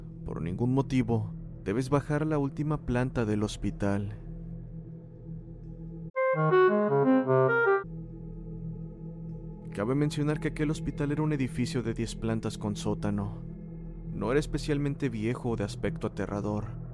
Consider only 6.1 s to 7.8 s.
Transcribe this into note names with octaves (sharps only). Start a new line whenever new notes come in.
C5
D#3
F#4
G#3
C#3
C4
C3
A#4
G4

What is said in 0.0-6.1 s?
por ningún motivo, debes bajar a la última planta del hospital.